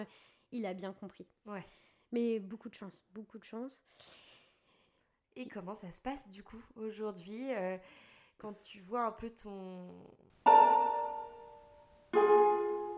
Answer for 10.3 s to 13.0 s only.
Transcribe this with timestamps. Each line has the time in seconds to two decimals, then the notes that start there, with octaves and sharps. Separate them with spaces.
10.46 A#4 D5 A5 A#5
12.13 F4 G#4 G#5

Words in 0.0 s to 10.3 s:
euh, il a bien compris. Ouais. Mais beaucoup de chance, beaucoup de chance. Et comment ça se passe du coup aujourd'hui euh, quand tu vois un peu ton